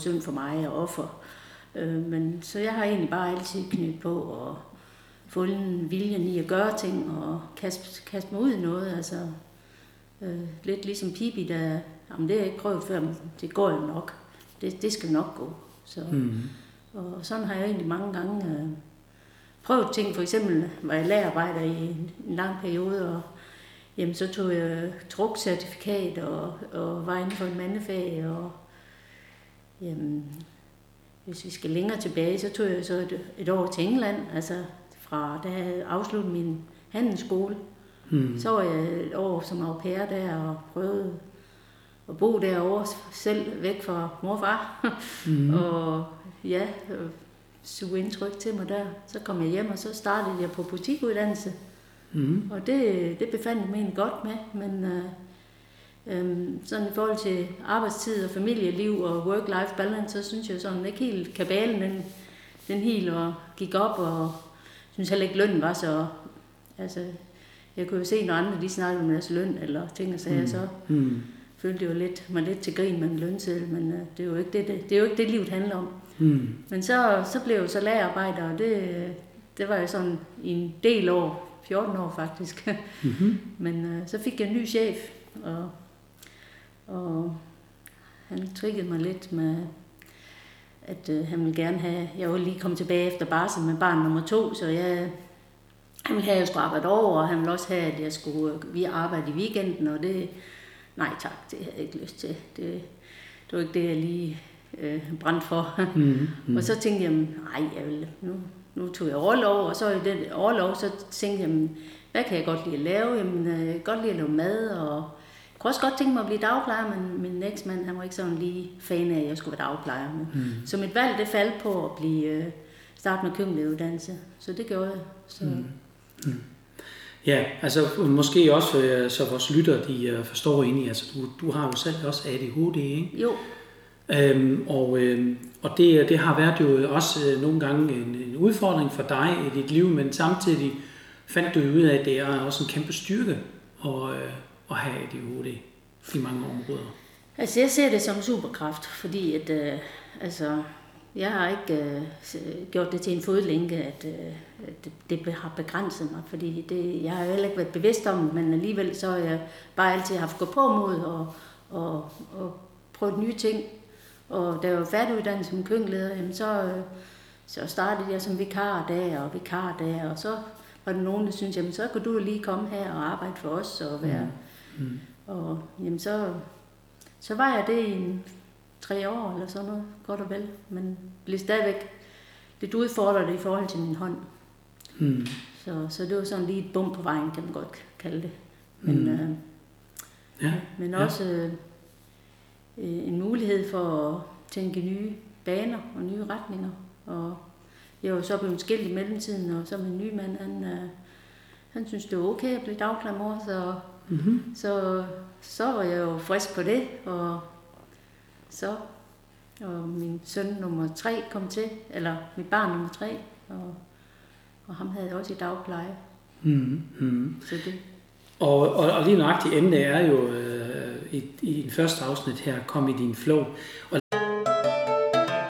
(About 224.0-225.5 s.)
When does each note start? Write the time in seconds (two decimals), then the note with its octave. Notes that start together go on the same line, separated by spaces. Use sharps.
224.12 G#3
224.46 E5
224.64 D4
224.87 A4
225.13 E4
225.28 F3